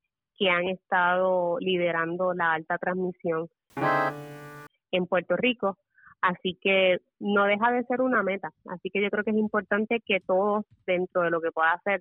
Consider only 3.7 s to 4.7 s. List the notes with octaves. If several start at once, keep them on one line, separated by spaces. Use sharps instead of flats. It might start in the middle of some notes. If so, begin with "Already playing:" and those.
C#3
D3 C4 D#4 G#4 C5 E5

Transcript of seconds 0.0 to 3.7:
que han estado liderando la alta transmisión